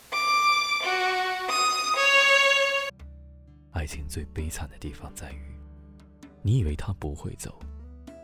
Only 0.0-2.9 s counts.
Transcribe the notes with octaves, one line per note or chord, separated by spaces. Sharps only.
D6
F#4
D#6
C#5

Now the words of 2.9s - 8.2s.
爱情最悲惨的地方在于，你以为他不会走，